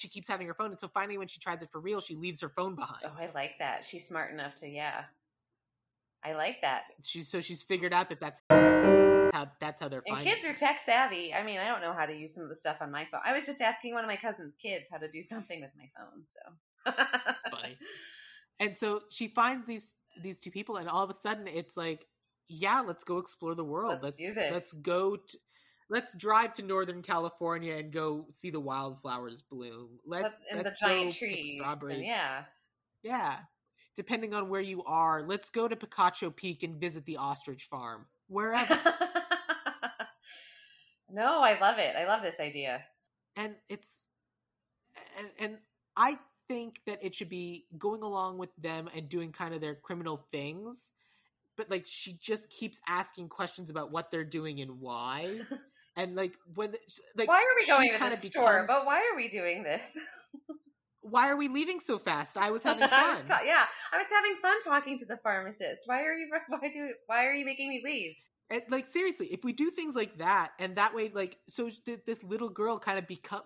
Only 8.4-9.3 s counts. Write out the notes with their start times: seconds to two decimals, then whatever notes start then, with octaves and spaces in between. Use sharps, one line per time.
8.50 F#1 D#4
8.83 G3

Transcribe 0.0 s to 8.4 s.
she keeps having her phone, and so finally, when she tries it for real, she leaves her phone behind. Oh, I like that. She's smart enough to yeah I like that. She's so she's figured out that that's